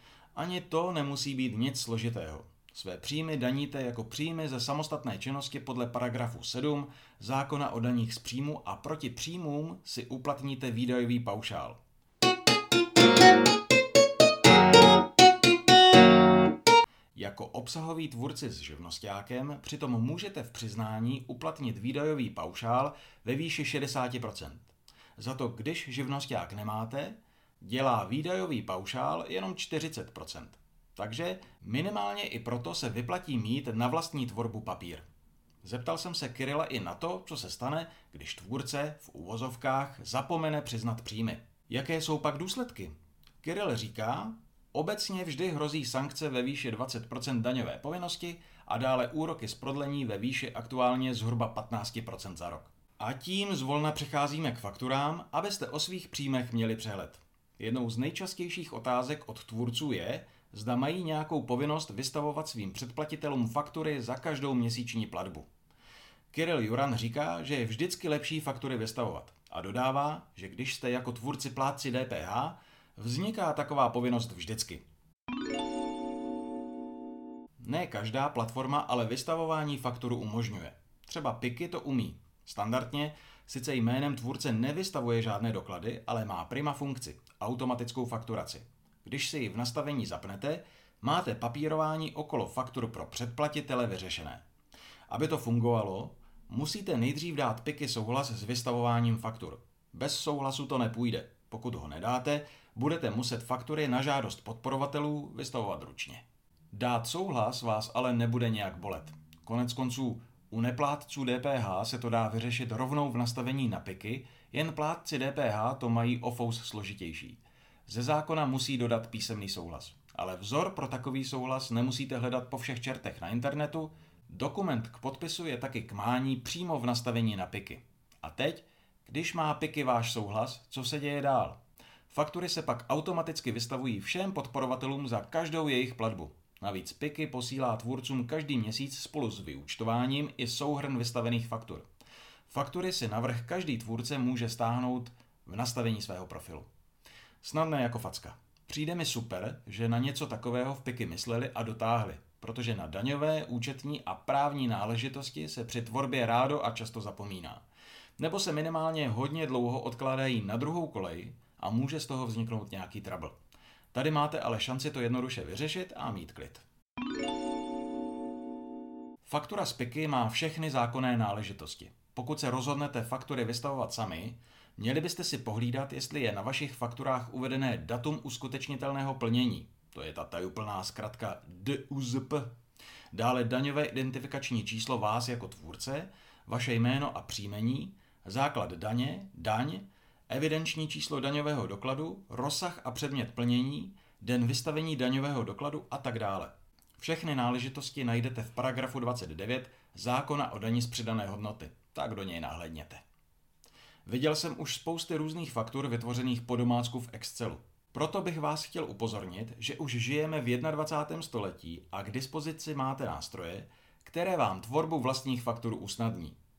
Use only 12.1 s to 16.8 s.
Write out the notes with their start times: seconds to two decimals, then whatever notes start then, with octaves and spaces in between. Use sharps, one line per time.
12.22 F#4
12.47 G#4
12.72 F4
12.96 G#2 F#3 A#3 F4
13.17 F4
13.21 F#4
13.46 G#4
13.70 C5
13.95 C#5
14.20 D#5
14.44 F#2 D#3 F#3 A#3 G#4
14.73 A#4
14.82 G#4
15.19 F#4
15.43 F4
15.68 F#4
15.93 F#2 D#3 F#3 A#3
16.67 A#4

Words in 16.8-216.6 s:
Jako obsahový tvůrci s živnostákem přitom můžete v přiznání uplatnit výdajový paušál ve výši 60%. Za to, když živnosták nemáte, dělá výdajový paušál jenom 40%. Takže minimálně i proto se vyplatí mít na vlastní tvorbu papír. Zeptal jsem se Kirila i na to, co se stane, když tvůrce v úvozovkách zapomene přiznat příjmy. Jaké jsou pak důsledky? Kiril říká, Obecně vždy hrozí sankce ve výši 20% daňové povinnosti a dále úroky z prodlení ve výši aktuálně zhruba 15% za rok. A tím zvolna přecházíme k fakturám, abyste o svých příjmech měli přehled. Jednou z nejčastějších otázek od tvůrců je, zda mají nějakou povinnost vystavovat svým předplatitelům faktury za každou měsíční platbu. Kirill Juran říká, že je vždycky lepší faktury vystavovat a dodává, že když jste jako tvůrci plátci DPH, vzniká taková povinnost vždycky. Ne každá platforma ale vystavování fakturu umožňuje. Třeba Piky to umí. Standardně sice jménem tvůrce nevystavuje žádné doklady, ale má prima funkci, automatickou fakturaci. Když si ji v nastavení zapnete, máte papírování okolo faktur pro předplatitele vyřešené. Aby to fungovalo, musíte nejdřív dát Piky souhlas s vystavováním faktur. Bez souhlasu to nepůjde. Pokud ho nedáte, budete muset faktury na žádost podporovatelů vystavovat ručně. Dát souhlas vás ale nebude nějak bolet. Konec konců u neplátců DPH se to dá vyřešit rovnou v nastavení na piky, jen plátci DPH to mají o fous složitější. Ze zákona musí dodat písemný souhlas. Ale vzor pro takový souhlas nemusíte hledat po všech čertech na internetu, dokument k podpisu je taky k mání přímo v nastavení na piky. A teď, když má piky váš souhlas, co se děje dál? Faktury se pak automaticky vystavují všem podporovatelům za každou jejich platbu. Navíc PIKy posílá tvůrcům každý měsíc spolu s vyúčtováním i souhrn vystavených faktur. Faktury si navrh každý tvůrce může stáhnout v nastavení svého profilu. Snadné jako facka. Přijde mi super, že na něco takového v PIKy mysleli a dotáhli, protože na daňové, účetní a právní náležitosti se při tvorbě rádo a často zapomíná. Nebo se minimálně hodně dlouho odkládají na druhou kolej a může z toho vzniknout nějaký trouble. Tady máte ale šanci to jednoduše vyřešit a mít klid. Faktura z PIKy má všechny zákonné náležitosti. Pokud se rozhodnete faktury vystavovat sami, měli byste si pohlídat, jestli je na vašich fakturách uvedené datum uskutečnitelného plnění. To je ta tajuplná zkratka DUZP. Dále daňové identifikační číslo vás jako tvůrce, vaše jméno a příjmení, základ daně, daň, evidenční číslo daňového dokladu, rozsah a předmět plnění, den vystavení daňového dokladu a tak dále. Všechny náležitosti najdete v paragrafu 29 zákona o daní z přidané hodnoty, tak do něj nahlédněte. Viděl jsem už spousty různých faktur vytvořených po domácku v Excelu. Proto bych vás chtěl upozornit, že už žijeme v 21. století a k dispozici máte nástroje, které vám tvorbu vlastních faktur usnadní.